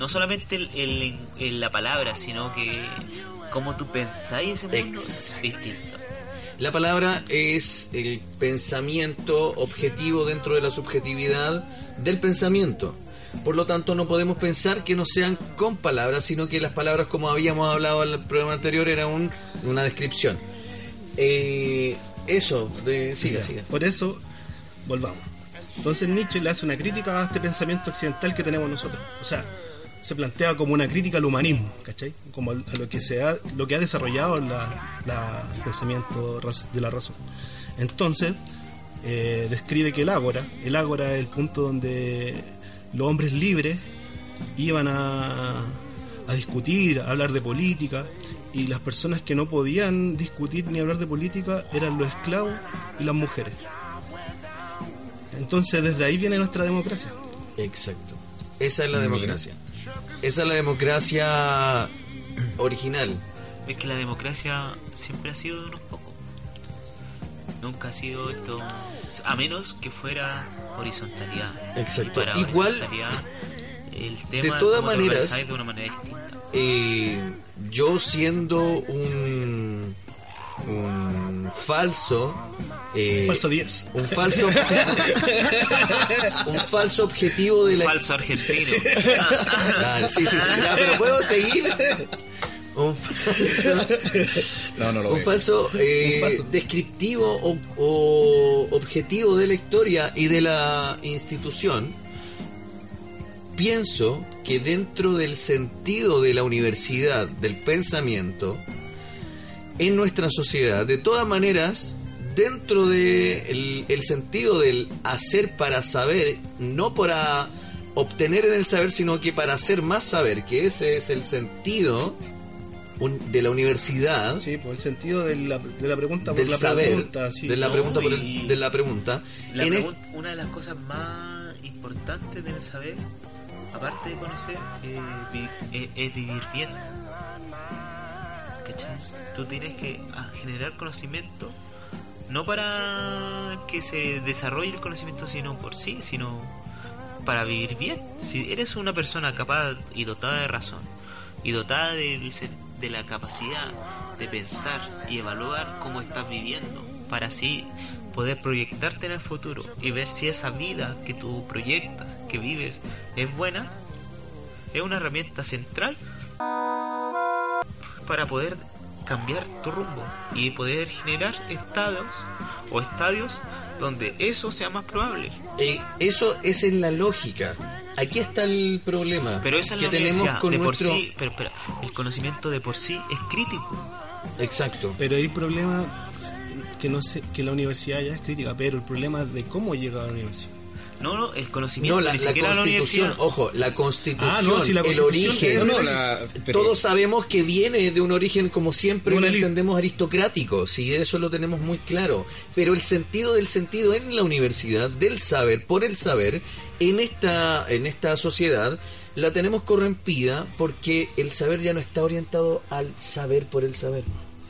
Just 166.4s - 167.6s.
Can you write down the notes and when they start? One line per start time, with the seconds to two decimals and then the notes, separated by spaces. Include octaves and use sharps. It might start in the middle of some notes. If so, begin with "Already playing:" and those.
Already playing: B3 D#4 B4
167.11 F4 B4 F5